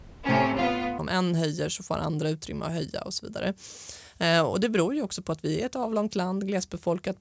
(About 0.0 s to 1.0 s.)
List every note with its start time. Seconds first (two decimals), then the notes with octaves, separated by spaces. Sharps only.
0.25 A2 C3 C#4
0.58 B3 F4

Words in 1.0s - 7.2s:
Om en höjer så får andra utrymme att höja och så vidare. Eh, och det beror ju också på att vi är ett avlångt land, glesbefolkat.